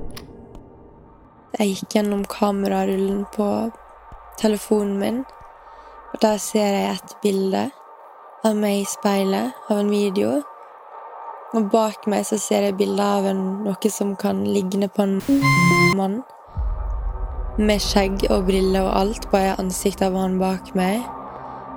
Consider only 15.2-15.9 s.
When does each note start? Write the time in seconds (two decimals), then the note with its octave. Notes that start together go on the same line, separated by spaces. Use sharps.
15.29 C#4
15.42 C#3 C6
15.57 F3
15.71 F4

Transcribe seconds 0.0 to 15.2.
Jeg gikk gjennom kamerarullen på telefonen min, og der ser jeg et bilde av meg i speilet, av en video. Og bak meg så ser jeg bilde av en, noe som kan ligne på en